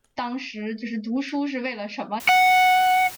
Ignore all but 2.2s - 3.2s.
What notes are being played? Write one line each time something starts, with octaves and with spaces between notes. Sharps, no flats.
F#5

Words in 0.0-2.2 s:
当时就是读书是为了什么？